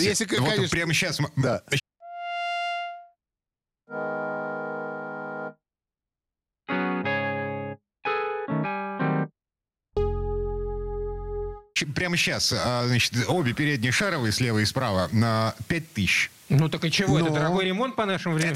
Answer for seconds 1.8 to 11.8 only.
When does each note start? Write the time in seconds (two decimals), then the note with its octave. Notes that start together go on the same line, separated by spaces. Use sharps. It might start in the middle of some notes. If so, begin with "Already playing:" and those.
2.03 F5
3.90 D#3 G#3 B3 A#4
6.69 F#3 B3 C#4 G#4
7.03 G#2 C#3 G#4 C#5
8.05 G#4 A4 B4 G#5
8.48 D#3 A3 C#4
8.64 G3 G#5
8.99 D#3 F#3 G3 A3 C4
9.97 F1 G#4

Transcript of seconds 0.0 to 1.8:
Если, вот конечно, прямо сейчас, Да.